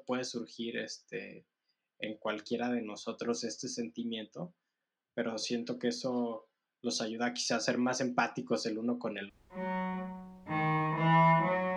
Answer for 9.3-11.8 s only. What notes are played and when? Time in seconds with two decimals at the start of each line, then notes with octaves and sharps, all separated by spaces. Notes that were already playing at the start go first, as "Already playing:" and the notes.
9.53 F#3
10.48 D#3
10.95 E3
11.42 F#3